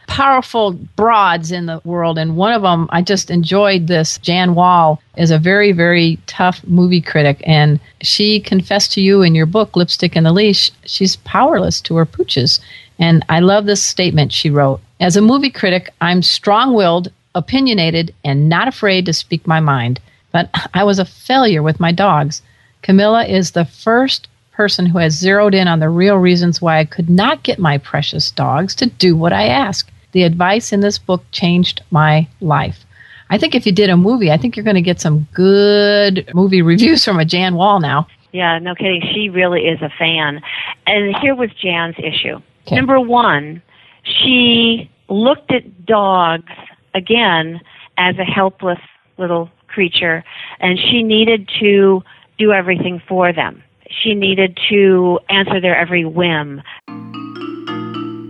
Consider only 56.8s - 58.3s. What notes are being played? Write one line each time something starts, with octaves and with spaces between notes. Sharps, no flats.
A#2 F3 A3 C4 D4
C#4 D#4
F4
D4 E4
A#2 F3 A3 D#4 F4
D4 E4